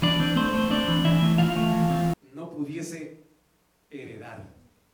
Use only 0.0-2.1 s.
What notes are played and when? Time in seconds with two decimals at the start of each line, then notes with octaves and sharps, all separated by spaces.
0.02 E3 D4 D5
0.20 C4
0.36 A3 C4 C5
0.54 A3
0.70 C4 D4 D5
0.88 E3
1.05 E3 E4 E5
1.21 A3
1.38 E3 F4 F5
1.56 A3
1.73 E3
1.90 C4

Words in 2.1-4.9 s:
no pudiese heredar,